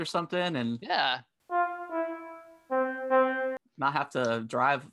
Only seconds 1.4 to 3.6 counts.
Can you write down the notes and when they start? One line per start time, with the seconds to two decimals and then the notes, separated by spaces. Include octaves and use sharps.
1.51 F4
1.91 E4
2.71 C4
3.11 C4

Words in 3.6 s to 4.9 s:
not have to drive